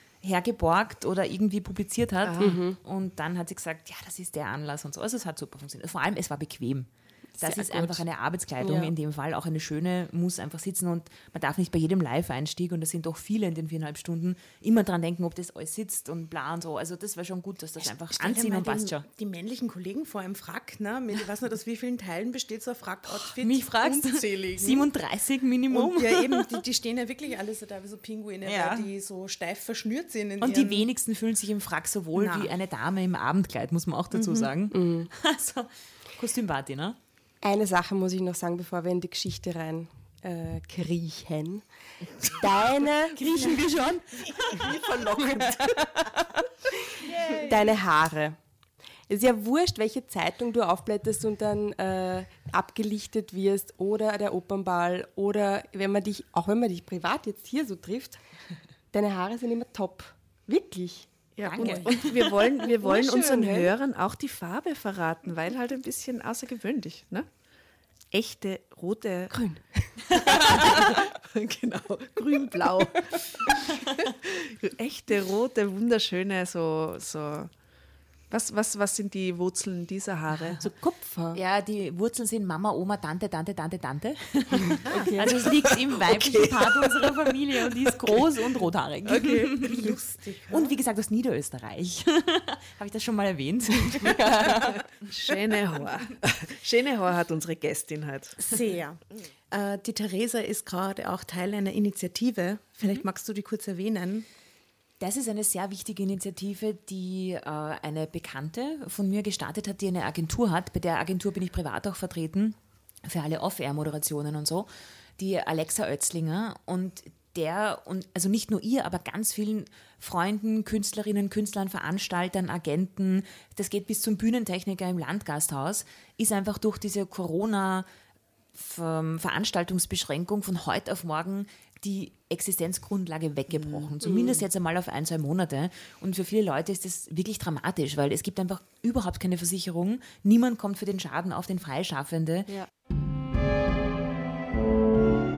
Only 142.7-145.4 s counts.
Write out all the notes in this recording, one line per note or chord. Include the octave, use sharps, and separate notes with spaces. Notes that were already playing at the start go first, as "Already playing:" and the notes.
D3 C4
A2 D#3 G#4 D5
E3
B3 E5
B1 A2
C3 D4 F#4 F5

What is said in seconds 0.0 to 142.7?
hergeborgt oder irgendwie publiziert hat. Mhm. Und dann hat sie gesagt, ja, das ist der Anlass und so. Also es hat super funktioniert. Vor allem, es war bequem. Das Sehr ist gut. einfach eine Arbeitskleidung ja. in dem Fall, auch eine schöne, muss einfach sitzen und man darf nicht bei jedem Live-Einstieg, und das sind doch viele in den viereinhalb Stunden, immer dran denken, ob das alles sitzt und bla und so. Also das war schon gut, dass das einfach Stell anziehen und passt schon. Die männlichen Kollegen vor einem Frack, ne? ich weiß nicht, aus wie vielen Teilen besteht so ein Frack-Outfit? Mich fragst du? 37 Minimum. Und ja eben, die, die, stehen ja wirklich alle so da wie so Pinguine, ja. die so steif verschnürt sind. und die wenigsten fühlen sich im Frack so wohl Na. wie eine Dame im Abendkleid, muss man auch dazu mhm. sagen. Mhm. Also Kostümparty, ne? Eine Sache muss ich noch sagen, bevor wir in die Geschichte rein äh, kriechen. Deine. Kriechen wir schon? Wie verlockend. Deine Haare. Es ist ja wurscht, welche Zeitung du aufblätterst und dann äh, abgelichtet wirst oder der Opernball oder wenn man dich, auch wenn man dich privat jetzt hier so trifft, deine Haare sind immer top. Wirklich. Ja, und, und, wir wollen, wir wollen unseren ne? Hörern auch die Farbe verraten, weil halt ein bisschen außergewöhnlich. Ne? Echte rote. Grün. genau, grün-blau. Echte rote, wunderschöne, so, so was, was, was sind die Wurzeln dieser Haare? So Kupfer. Ja, die Wurzeln sind Mama, Oma, Tante, Tante, Tante, Tante. Okay. Also es liegt im weiblichen okay. Part unserer Familie und die ist groß und rothaarig. Okay. Lustig. Und wie gesagt aus Niederösterreich. Habe ich das schon mal erwähnt? Schöne Haar. Schöne Haar hat unsere Gästin halt. Sehr. Äh, die Theresa ist gerade auch Teil einer Initiative. Vielleicht magst du die kurz erwähnen. Das ist eine sehr wichtige Initiative, die äh, eine Bekannte von mir gestartet hat, die eine Agentur hat. Bei der Agentur bin ich privat auch vertreten, für alle Off-Air-Moderationen und so. Die Alexa Oetzlinger und der und also nicht nur ihr, aber ganz vielen Freunden, Künstlerinnen, Künstlern, Veranstaltern, Agenten, das geht bis zum Bühnentechniker im Landgasthaus, ist einfach durch diese Corona Veranstaltungsbeschränkung von heute auf morgen die Existenzgrundlage weggebrochen. Mhm. Zumindest jetzt einmal auf ein, zwei Monate. Und für viele Leute ist das wirklich dramatisch, weil es gibt einfach überhaupt keine Versicherung. Niemand kommt für den Schaden auf den Freischaffende ja.